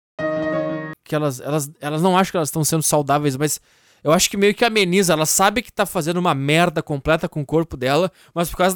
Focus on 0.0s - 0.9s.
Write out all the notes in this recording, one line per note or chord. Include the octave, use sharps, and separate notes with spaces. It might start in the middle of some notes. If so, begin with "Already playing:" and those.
D#3 D#5
D#3
D#5
D#3 C#5
D#3